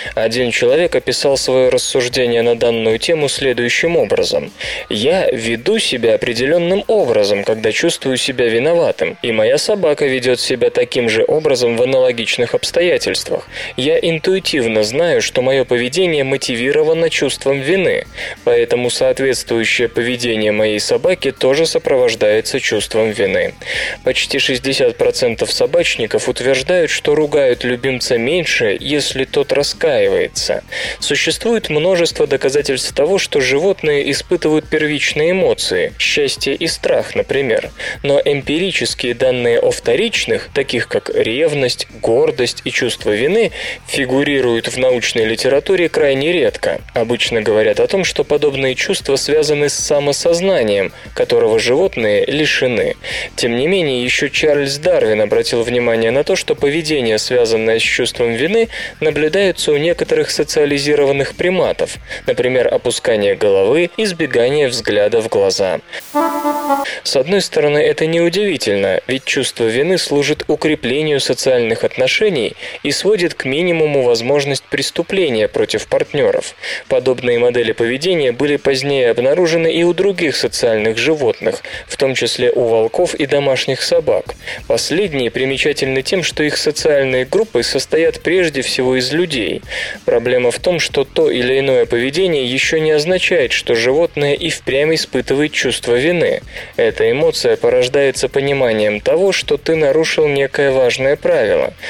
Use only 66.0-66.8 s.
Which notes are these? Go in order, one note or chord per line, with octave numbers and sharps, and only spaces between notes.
D4
E4
D4
C#4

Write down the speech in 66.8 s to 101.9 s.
С одной стороны, это неудивительно, ведь чувство вины служит укреплению социальных отношений и сводит к минимуму возможность преступления против партнеров. Подобные модели поведения были позднее обнаружены и у других социальных животных, в том числе у волков и домашних собак. Последние примечательны тем, что их социальные группы состоят прежде всего из людей. Проблема в том, что то или иное поведение еще не означает, что животное и впрямь испытывает чувство вины. Эта эмоция порождается пониманием того, что ты нарушил некое важное правило.